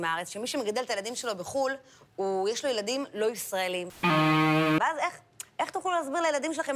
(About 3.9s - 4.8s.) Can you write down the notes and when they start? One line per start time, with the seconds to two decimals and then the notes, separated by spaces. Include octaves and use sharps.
4.04 F3
4.10 D#3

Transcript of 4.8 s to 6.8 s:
ואז איך, איך תוכלו להסביר לילדים שלכם